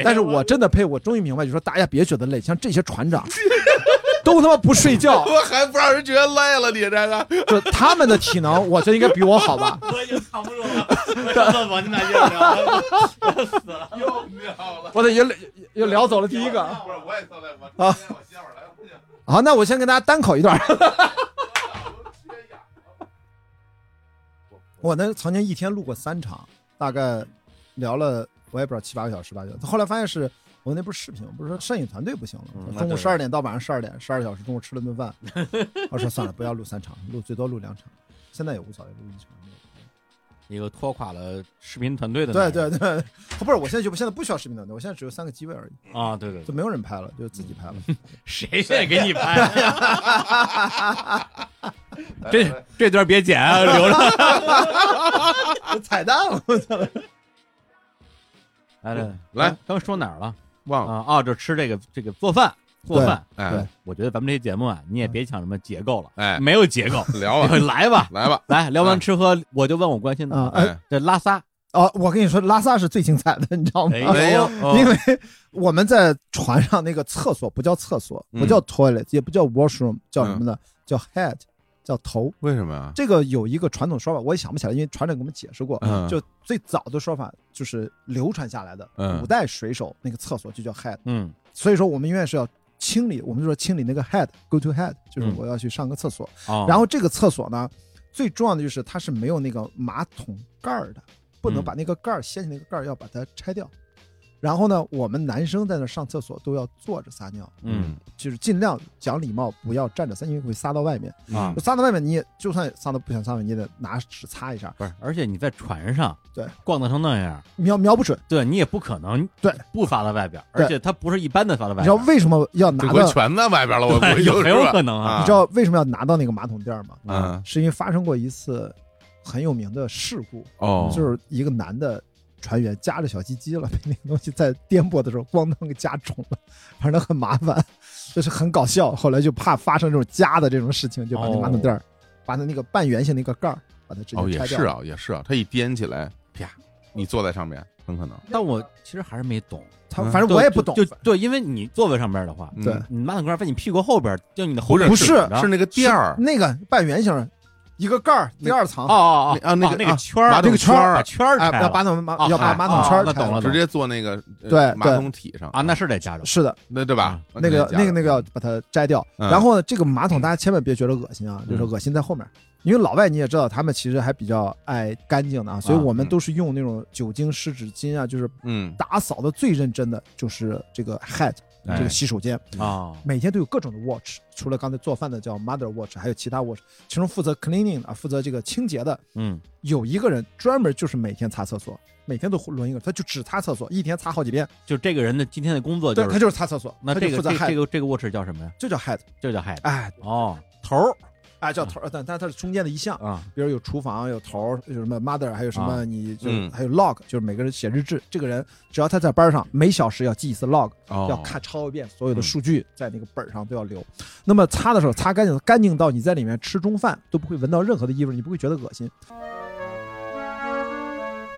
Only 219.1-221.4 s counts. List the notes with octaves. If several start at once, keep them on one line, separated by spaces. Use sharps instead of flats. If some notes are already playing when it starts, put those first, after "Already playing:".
Already playing: A#3
D#5
F#3
D5
A2 C#5
A3
C#4
A#3
D4
A3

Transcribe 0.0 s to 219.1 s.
但是我真的佩服，我终于明白，就说大家别觉得累，像这些船长都他妈不睡觉， 我还不让人觉得累了，你这个，就他们的体能，我觉得应该比我好吧。我已经扛不住了，我上厕所，你俩接着聊，我死了。又妙了。我得又又聊走了第一个不是，我也特累，我啊我歇会儿来，不行，好，那我先跟大家单口一段。我那曾经一天录过三场，大概聊了我也不知道七八个小时吧，就后来发现是我那不是视频，不是说摄影团队不行了，嗯中午对十二点到晚上十二点，十二个小时，中午吃了顿饭，我说算了，不要录三场，录最多录两场，现在也无所谓，录一场。一个拖垮了视频团队的对对对，不是，我现在就现在不需要视频团队，我现在只有三个机位而已，啊，对对就，没有人拍了，就自己拍了。谁现在给你拍？这这段别剪啊，留着。彩蛋，我操！来来来，刚说哪儿了忘了，啊？哦，就吃这个这个做饭做饭。哎对。我觉得咱们这节目啊，你也别想什么结构了，哎，没有结构， 聊吧， 来吧，来吧，来聊完吃喝，我就问我关心的。哎。这拉萨，哦，我跟你说，拉萨是最精彩的，你知道吗？哎呦。哦因为我们在船上那个厕所不叫厕所，嗯。不叫 toilet，也不叫 washroom，叫什么呢？叫 head，叫头。为什么呀？这个有一个传统说法，我也想不起来，因为船长给我们解释过。嗯。就最早的说法就是流传下来的，嗯。古代水手那个厕所就叫 head，嗯。所以说我们永远是要 清理，我们就说清理那个 head，go to head，就是嗯我要去上个厕所。哦，然后这个厕所呢，最重要的就是它是没有那个马桶盖儿的，不能嗯把那个盖儿掀起那个盖儿，要把它拆掉。然后呢，我们男生在那上厕所都要坐着撒尿，嗯。就是尽量讲礼貌，不要站着撒，因为会撒到外面。啊撒到外面，你也就算撒到不想撒外，你也得拿纸擦一下，不是，而且你在船上对。逛荡成那样，瞄瞄不准。对你也不可能对。不撒到外边，而且它不是一般的撒到外边。你知道，为什么要拿到？全在外边了，我估计有很有可能啊。你知道为什么要拿到那个马桶垫吗？嗯。是因为发生过一次很有名的事故，哦，就是一个男的船员夹着小鸡鸡了，被那个东西在颠簸的时候咣当给夹肿了，反正很麻烦，就是很搞笑。后来就怕发生这种夹的这种事情，就把那马桶垫儿，把它那个半圆形那个盖儿，把它直哦接拆掉。也是啊，也是啊，它一颠起来，啪，你坐在上面，很可能。但我其实还是没懂，他反正我也不懂，就就对，因为你座位上边的话，嗯对。你马桶盖在你屁股后边，就你的后不是是那个垫儿。那个半圆形，一个盖儿，第二层。哦，哦哦那啊那个那个啊圈儿马桶那个圈儿把圈儿哎，拆了。要把马马哦要把马桶圈儿那懂了直接坐那个呃对马桶体上。啊，那是得加着，是的，那对吧？啊那个那个那个要把它摘掉。嗯。然后呢，这个马桶大家千万别觉得恶心啊，就是恶心在后面，因为老外你也知道，他们其实还比较爱干净的啊，所以我们都是用那种酒精湿纸巾啊，就是嗯。打扫的最认真的就是这个 head 哎这个洗手间，啊，每天都有各种的 watch，除了刚才做饭的叫 mother watch，还有其他 watch，其中负责 cleaning 啊，负责这个清洁的嗯。有一个人专门就是每天擦厕所，每天都轮一个，他就只擦厕所，一天擦好几遍，就这个人的今天的工作对，他就是，就是擦厕所，那这个负责这个这个这个卧室叫什么呀？就叫 head，就叫 head 哎。哦，头儿 哎叫头儿，但但它是中间的一项，啊，比如有厨房，有头儿，有什么 mother，还有什么啊。你就嗯还有 log，就是每个人写日志，这个人只要他在班上，每小时要记一次 log，哦。要看抄一遍所有的嗯。数据，在那个本上都要留。那么擦的时候擦干净，干净到你在里面吃中饭都不会闻到任何的异味，你不会觉得恶心。